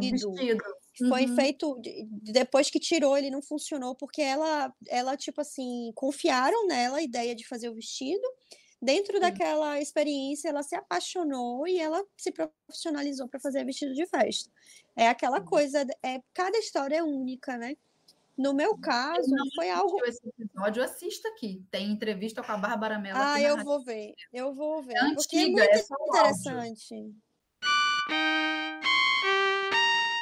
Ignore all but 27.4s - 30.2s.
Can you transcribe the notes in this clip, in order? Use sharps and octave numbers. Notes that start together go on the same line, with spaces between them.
D6 F#6
D#4 G5
C6 C#6
G4
A#5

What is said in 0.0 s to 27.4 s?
o vestido. Foi Uhum. feito de- depois que tirou, ele não funcionou, porque ela, ela, tipo assim, confiaram nela a ideia de fazer o vestido. Dentro daquela experiência, ela se apaixonou e ela se profissionalizou para fazer vestido de festa. É aquela Uhum. coisa, é, cada história é única, né? No meu caso, não foi algo. Esse episódio, assista aqui. Tem entrevista com a Bárbara Mello. Ah, eu vou ver. Eu vou ver. É porque é antiga, muito é interessante.